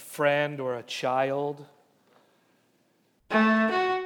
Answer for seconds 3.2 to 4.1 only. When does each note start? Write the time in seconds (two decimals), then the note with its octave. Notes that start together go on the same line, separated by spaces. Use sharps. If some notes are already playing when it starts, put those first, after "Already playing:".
3.31 A3
3.71 F#4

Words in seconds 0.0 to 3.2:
friend or a child.